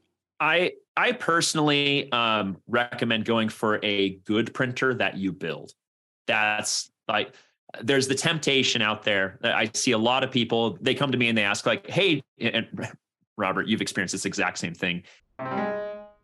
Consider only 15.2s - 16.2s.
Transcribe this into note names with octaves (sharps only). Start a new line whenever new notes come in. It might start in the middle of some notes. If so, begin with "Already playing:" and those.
C3
C4
G3
G#3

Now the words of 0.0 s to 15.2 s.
I I personally um, recommend going for a good printer that you build. That's like there's the temptation out there. I see a lot of people, they come to me and they ask, like, hey, and Robert, you've experienced this exact same thing.